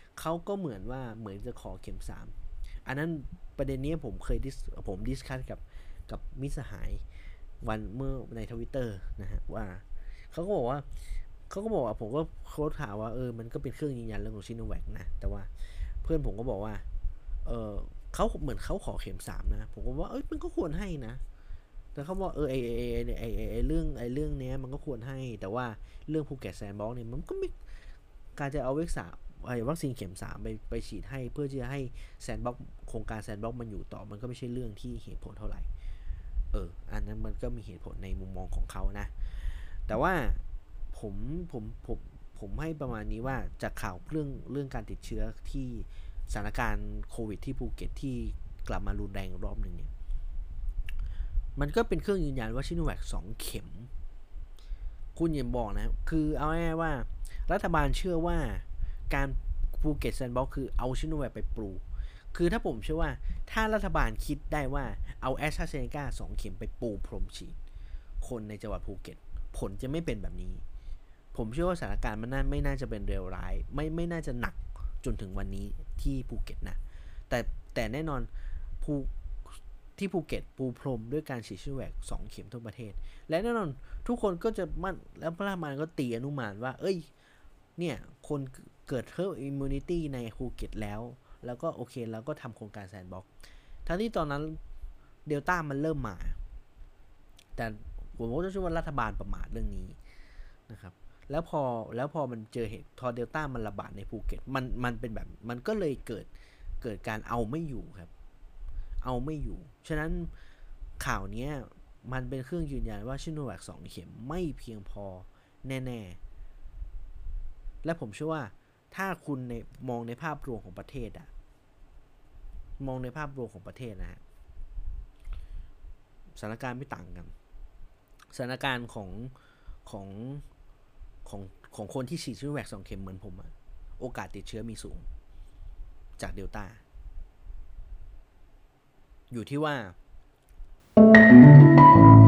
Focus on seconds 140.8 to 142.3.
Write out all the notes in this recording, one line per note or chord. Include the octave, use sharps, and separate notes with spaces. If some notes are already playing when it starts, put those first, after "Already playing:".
A3
A#6
B2
D3
E4
B5
A1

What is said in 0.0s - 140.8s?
เขาก็เหมือนว่าเหมือนจะขอเข็ม 3อันนั้น ประเด็นนี้ผมเคย dis ผม discuss กับ กับมิตรสหายวันเมื่อในทวิตเตอร์นะฮะว่าเขาก็บอกว่า เขาก็บอกว่าผมก็ quote ถามว่าเออมันก็เป็นเครื่องยืนยันเรื่องของซิโนแวคนะ แต่ว่า เพื่อนผมก็บอกว่าเออเขาเหมือนเขาขอเข็มสามนะ ผมก็ว่าเอ้ยมันก็ควรให้นะแต่เขาบอกเออไอไอไอไอไอเรื่องไอเรื่องเนี้ยมันก็ควรให้ แต่ว่า เรื่องภูเก็ต Sandbox เนี่ยมันก็ไม่ การจะเอาเวกสาไอวัคซีนเข็มสามไปไปฉีดให้เพื่อที่จะให้ Sandbox โครงการ Sandbox มันอยู่ต่อ มันก็ไม่ใช่เรื่องที่เหตุผลเท่าไหร่ เออ อันนั้นมันก็มีเหตุผลในมุมมองของเขานะแต่ว่าผมผมผมผมให้ประมาณนี้ว่าจากข่าวเรื่องเรื่องการติดเชื้อที่สถานการณ์โควิดที่ภูเก็ตที่กลับมารุนแรงรอบหนึ่งเนี่ยมันก็เป็นเครื่องยืนยันว่าซิโนแวคสองเข็มคุณยิมบอกนะ คือเอาง่ายๆว่ารัฐบาลเชื่อว่าการ ภูเก็ต Sandbox คือเอาชิโนแวคไปปลูก คือถ้าผมเชื่อว่าถ้ารัฐบาลคิดได้ว่าเอาแอสตราเซเนกาสองเข็มไปปูพรมฉีดคนในจังหวัดภูเก็ตผลจะไม่เป็นแบบนี้ผมเชื่อว่าสถานการณ์มันน่าไม่น่าจะเป็นเลวร้าย ไม่ไม่น่าจะหนักจนถึงวันนี้ที่ภูเก็ตนะแต่แต่แน่นอนภูที่ภูเก็ตปูพรมด้วยการฉีดซิโนแวคสองเข็มทั่วประเทศและแน่นอนทุกคนก็จะมั่นแล้วรัฐบาลมันก็ตีอนุมานว่า เอ้ยเนี่ยคน เกิด herd immunity ในภูเก็ตแล้ว แล้วก็โอเคแล้วก็ทำโครงการ Sandbox ทั้งที่ตอนนั้นเดลต้ามันเริ่มมาแต่ผมก็จะช่วยว่ารัฐบาลประมาทเรื่องนี้นะครับแล้วพอแล้วพอมันเจอเหตุทอเดลต้ามันระบาดในภูเก็ตมันมันเป็นแบบมันก็เลยเกิดเกิดการเอาไม่อยู่ครับเอาไม่อยู่ ฉะนั้นข่าวนี้มันเป็นเครื่องยืนยันว่าซิโนแวคสองเข็มไม่เพียงพอแน่ๆ และผมเชื่อว่าถ้าคุณในมองในภาพรวมของประเทศอะมองในภาพรวมของประเทศนะฮะสถานการณ์ไม่ต่างกันสถานการณ์ของของของของคนที่ฉีดซิโนแวคสองเข็มเหมือนผมอะโอกาสติดเชื้อมีสูงจากเดลต้าอยู่ที่ว่า